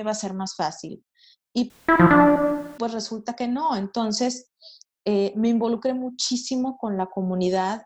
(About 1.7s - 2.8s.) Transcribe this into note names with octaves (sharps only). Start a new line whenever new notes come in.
E4
F3
D4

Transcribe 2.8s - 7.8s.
pues resulta que no. Entonces, eh, me involucré muchísimo con la comunidad